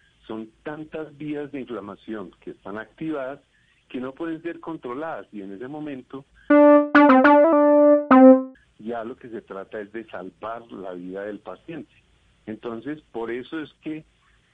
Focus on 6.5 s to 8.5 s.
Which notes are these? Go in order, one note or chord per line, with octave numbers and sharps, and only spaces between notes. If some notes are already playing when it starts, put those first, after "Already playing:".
Already playing: D4
D4
C4
D4
E4
D4
C4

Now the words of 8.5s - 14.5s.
ya lo que se trata es de salvar la vida del paciente. Entonces, por eso es que